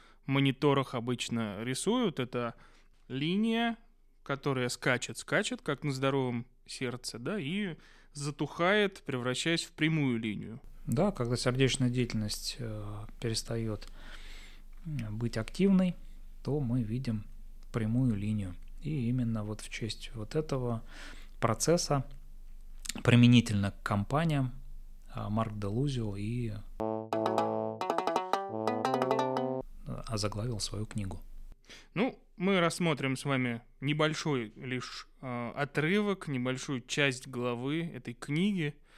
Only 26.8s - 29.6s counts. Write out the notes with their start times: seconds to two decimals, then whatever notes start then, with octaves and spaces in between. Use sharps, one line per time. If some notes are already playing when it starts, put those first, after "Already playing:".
Already playing: A2
27.13 A2 E3
27.26 F#3
27.38 E3
27.81 F#3
27.90 E3
27.98 F#3
28.07 E3
28.16 F#3
28.33 G3
28.50 A2
28.67 B3
28.85 C3 C4
28.94 B3
29.02 F#3
29.11 A3
29.19 D4
29.37 B3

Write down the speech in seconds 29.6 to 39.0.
озаглавил свою книгу. Ну, мы рассмотрим с вами небольшой лишь э, отрывок, небольшую часть главы этой книги,